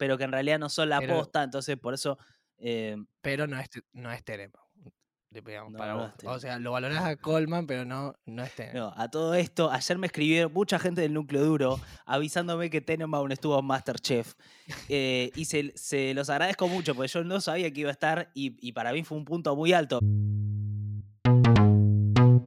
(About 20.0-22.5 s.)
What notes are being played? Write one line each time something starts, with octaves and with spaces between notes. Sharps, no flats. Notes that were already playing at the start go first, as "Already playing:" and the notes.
Already playing: G#2
B2
A#2
G#2
B2